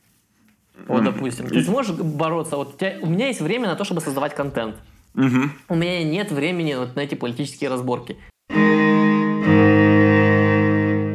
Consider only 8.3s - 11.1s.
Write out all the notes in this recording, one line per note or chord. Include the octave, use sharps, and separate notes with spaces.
D#3 G#3
G#2 D#3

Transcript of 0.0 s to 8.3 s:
Вот, допустим. Ты сможешь бороться? Вот у, тебя, у меня есть время на то, чтобы создавать контент. Угу. У меня нет времени вот на эти политические разборки.